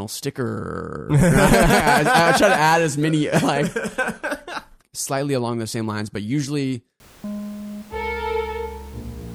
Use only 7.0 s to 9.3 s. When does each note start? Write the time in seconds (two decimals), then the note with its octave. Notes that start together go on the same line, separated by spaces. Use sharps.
7.24 G#3
7.92 C#2 A4 A#4
8.93 A#1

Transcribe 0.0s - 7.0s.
sticker I, I, try to add as many like slightly along the same lines but usually